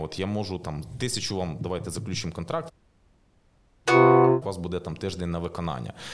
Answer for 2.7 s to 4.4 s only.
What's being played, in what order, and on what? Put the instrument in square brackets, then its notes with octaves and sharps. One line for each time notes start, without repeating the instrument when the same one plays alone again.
[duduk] C3 [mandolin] B3 F#4 [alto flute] F4